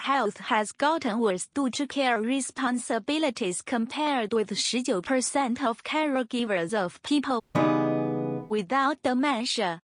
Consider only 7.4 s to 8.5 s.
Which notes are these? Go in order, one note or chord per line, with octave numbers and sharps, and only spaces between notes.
C#3 E3 G3 G#3 B3 D#4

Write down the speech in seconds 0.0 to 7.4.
health has gotten worse due to care responsibilities compared with 19% of caregivers of people